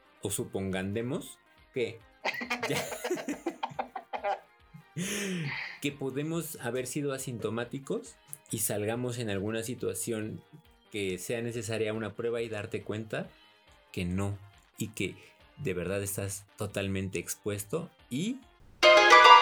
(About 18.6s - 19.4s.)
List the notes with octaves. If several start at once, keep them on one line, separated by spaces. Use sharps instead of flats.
F4 C5 D#5
G#4
B4 D6
F5 A#5 B5 D6